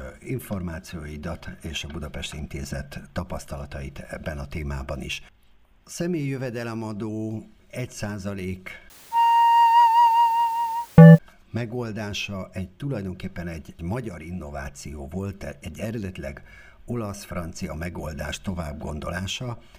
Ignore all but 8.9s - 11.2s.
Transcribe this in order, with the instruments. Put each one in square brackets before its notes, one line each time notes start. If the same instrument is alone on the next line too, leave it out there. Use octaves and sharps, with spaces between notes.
[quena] A#5
[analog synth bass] E3 [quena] D5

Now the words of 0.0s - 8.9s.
információidat és a Budapest Intézet tapasztalatait ebben a témában is. Személyi jövedelemadó 1%